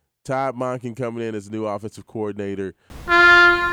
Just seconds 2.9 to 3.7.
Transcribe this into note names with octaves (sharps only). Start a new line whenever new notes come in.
F4